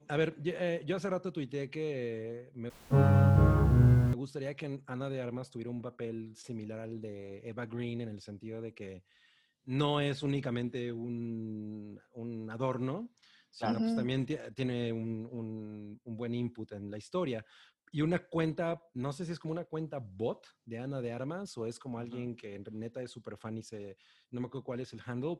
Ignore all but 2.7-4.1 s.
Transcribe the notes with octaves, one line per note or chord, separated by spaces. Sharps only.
G2 C#3
C#2 D#3
B2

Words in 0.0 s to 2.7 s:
a ver, yo, eh, yo hace rato tuiteé que me